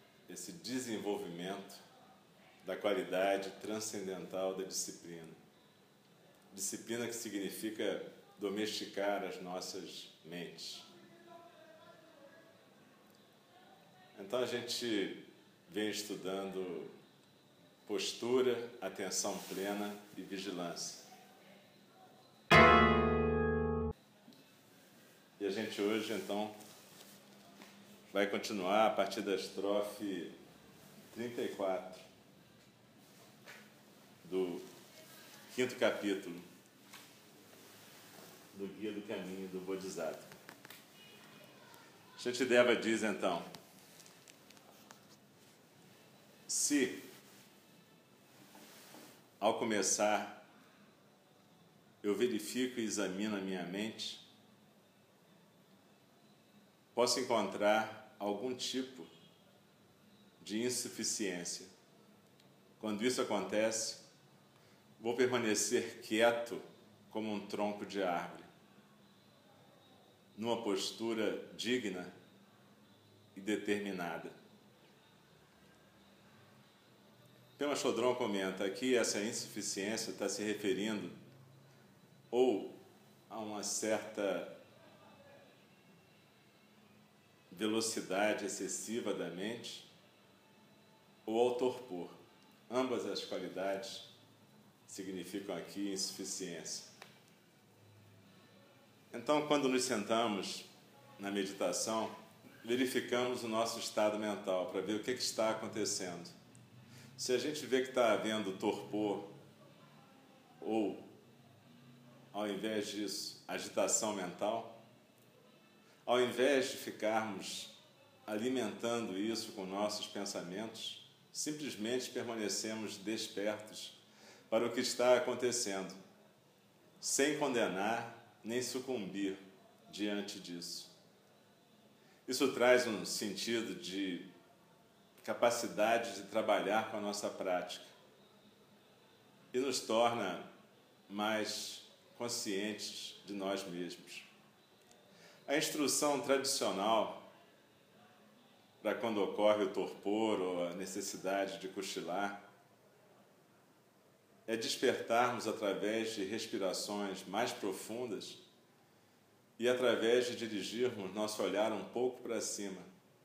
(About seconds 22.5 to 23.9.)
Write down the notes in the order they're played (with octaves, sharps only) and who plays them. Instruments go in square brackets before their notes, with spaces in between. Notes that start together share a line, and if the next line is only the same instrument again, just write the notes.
[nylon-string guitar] D#2 A3 B4 [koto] F4 F#4 E5 [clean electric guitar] G#4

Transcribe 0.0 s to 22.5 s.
esse desenvolvimento da qualidade transcendental da disciplina. Disciplina que significa domesticar as nossas mentes. Então a gente vem estudando postura, atenção plena e vigilância.